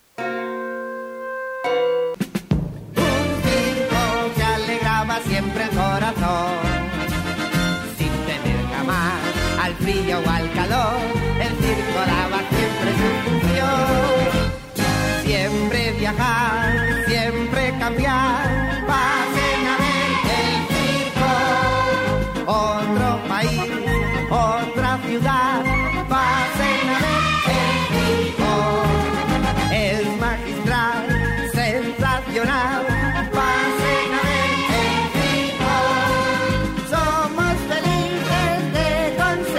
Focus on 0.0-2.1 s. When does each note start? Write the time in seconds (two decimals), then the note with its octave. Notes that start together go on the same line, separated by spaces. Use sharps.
0.18 A#3 F#4 C5
1.64 E3 B4 F#5 B5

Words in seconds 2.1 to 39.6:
un circo que alegraba siempre el corazón, sin tener jamás al frío o al calor, el circo daba siempre su función. Siempre viajar, siempre cambiar,